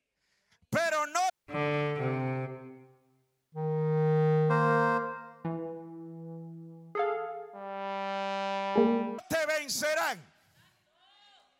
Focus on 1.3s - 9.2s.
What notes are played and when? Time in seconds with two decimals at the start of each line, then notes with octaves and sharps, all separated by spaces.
1.51 D3
2.00 C3
3.55 D#3
4.50 A#3 C5
5.45 E3
6.95 G#4 A4 F5
7.56 G3
8.75 G#3 A#3